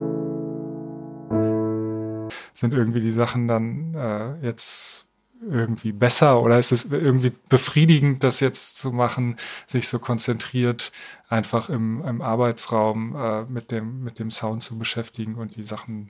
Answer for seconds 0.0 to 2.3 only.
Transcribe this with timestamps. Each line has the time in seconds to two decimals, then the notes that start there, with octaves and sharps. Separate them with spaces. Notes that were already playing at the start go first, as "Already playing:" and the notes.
Already playing: C#3 E3 A3
1.30 A2 A3 E4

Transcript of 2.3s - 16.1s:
sind irgendwie die Sachen dann äh, jetzt irgendwie besser oder ist es irgendwie befriedigend, das jetzt zu machen, sich so konzentriert einfach im, im Arbeitsraum äh, mit, dem, mit dem Sound zu beschäftigen und die Sachen